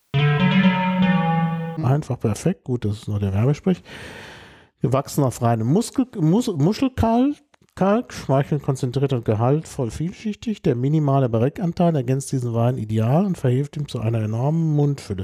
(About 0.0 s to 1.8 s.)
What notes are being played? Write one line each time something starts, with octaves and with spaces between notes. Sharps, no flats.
C#3
D3
F#3
G3
F#3
E3